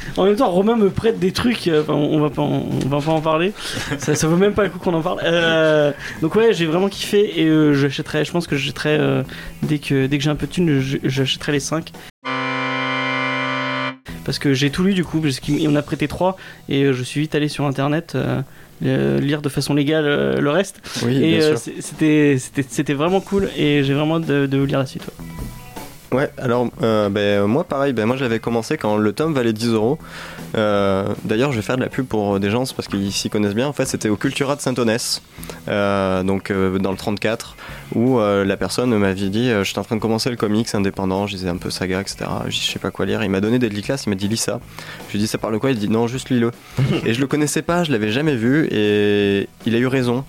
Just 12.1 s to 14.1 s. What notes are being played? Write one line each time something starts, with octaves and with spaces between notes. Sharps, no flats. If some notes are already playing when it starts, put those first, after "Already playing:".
C3 B4 D5 C6